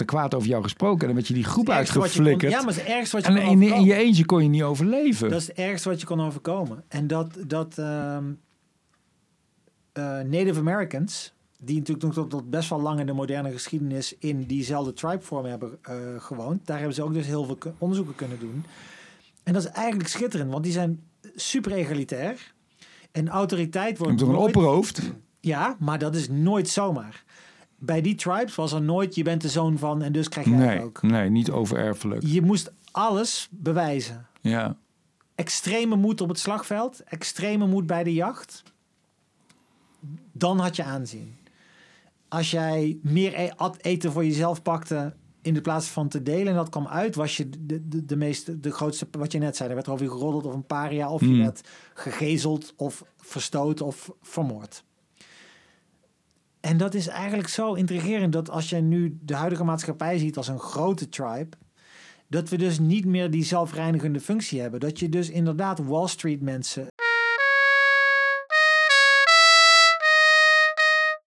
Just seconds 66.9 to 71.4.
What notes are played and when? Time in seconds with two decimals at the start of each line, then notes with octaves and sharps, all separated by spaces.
67.01 A#4
67.38 C#5
68.52 D#5
68.90 C#5
69.27 E5
70.02 D#5
70.78 D#5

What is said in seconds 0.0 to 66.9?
er kwaad over jou gesproken en dan werd je die groep kon- uitgeflikkerd. ja, maar het is ergste wat je En kon in, je eentje kon je niet overleven. Dat is het ergste wat je kon overkomen. En dat, dat ehm, eh, Native Americans, die natuurlijk nog tot, tot best wel lang in de moderne geschiedenis in diezelfde tribevorm hebben eh, gewoond, daar hebben ze ook dus heel veel onderzoeken kunnen doen. En dat is eigenlijk schitterend, want die zijn super egalitair. En autoriteit Je wordt toch een nooit- opperhoofd? Ja, maar dat is nooit zomaar. Bij die tribes was er nooit, je bent de zoon van en dus krijg het Nee, ook. nee, niet overerfelijk. Je moest alles bewijzen Ja. extreme moed op het slagveld, extreme moed bij de jacht, dan had je aanzien. Als jij meer e- eten voor jezelf pakte in de plaats van te delen en dat kwam uit, was je de, de, de, meeste, de grootste, wat je net zei, er werd over je geroddeld of een paria, of je Hmm. werd gegezeld of verstoten of vermoord. En dat is eigenlijk zo intrigerend dat als je nu de huidige maatschappij ziet als een grote tribe, dat we dus niet meer die zelfreinigende functie hebben. Dat je dus inderdaad Wall Street mensen,